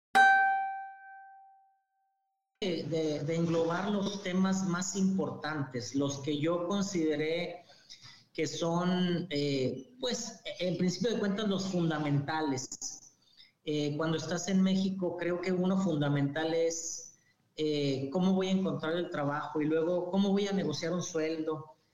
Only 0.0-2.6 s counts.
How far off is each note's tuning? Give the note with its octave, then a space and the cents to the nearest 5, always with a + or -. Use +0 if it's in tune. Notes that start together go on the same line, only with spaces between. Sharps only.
G5 -15